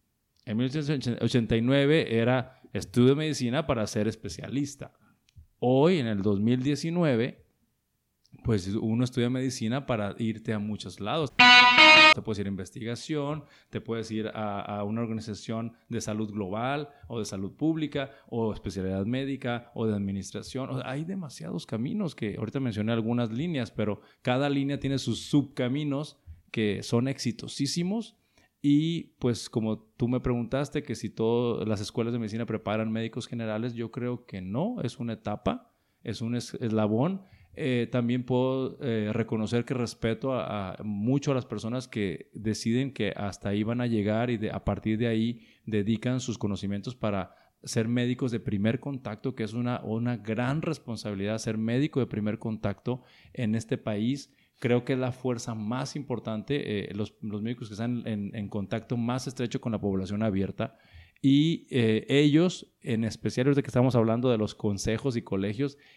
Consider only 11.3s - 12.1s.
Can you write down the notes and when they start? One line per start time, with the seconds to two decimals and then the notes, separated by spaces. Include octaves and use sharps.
11.40 B3
11.78 D#4
11.97 D#4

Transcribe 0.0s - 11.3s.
En 1989 era estudio medicina para ser especialista. Hoy, en el 2019, pues uno estudia medicina para irte a muchos lados.